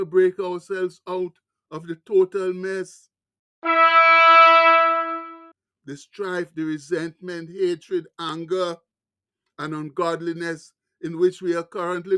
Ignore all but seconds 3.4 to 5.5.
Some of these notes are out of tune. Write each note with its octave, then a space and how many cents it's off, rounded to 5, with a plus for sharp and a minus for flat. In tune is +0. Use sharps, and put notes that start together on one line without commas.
E4 +0 E5 +0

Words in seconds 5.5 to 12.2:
the strife, the resentment, hatred, anger, and ungodliness in which we are currently